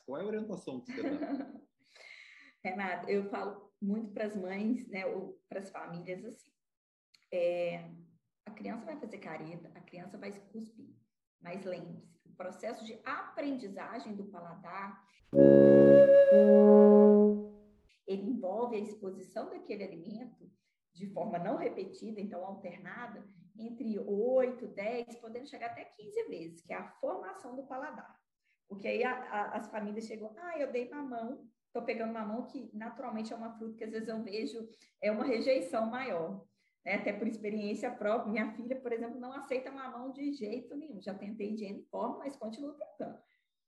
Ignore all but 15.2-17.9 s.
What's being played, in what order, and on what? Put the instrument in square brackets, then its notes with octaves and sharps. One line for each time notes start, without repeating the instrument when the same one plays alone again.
[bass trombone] C#2 [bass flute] C#5
[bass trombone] G#3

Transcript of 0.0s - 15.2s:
Qual é a orientação que você dá? Renato, eu falo muito para as mães, né, ou para as famílias assim. É, a criança vai fazer careta, a criança vai cuspir. Mas lembre-se, o processo de aprendizagem do paladar,